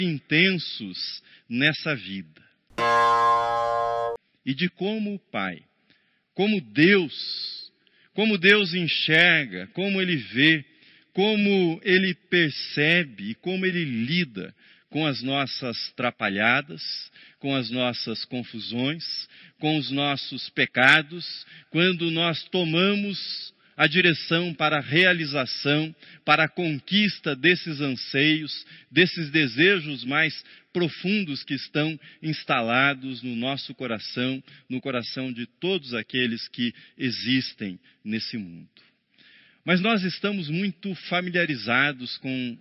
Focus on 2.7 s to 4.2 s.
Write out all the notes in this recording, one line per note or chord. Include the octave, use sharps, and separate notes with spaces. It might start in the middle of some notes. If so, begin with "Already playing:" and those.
A#2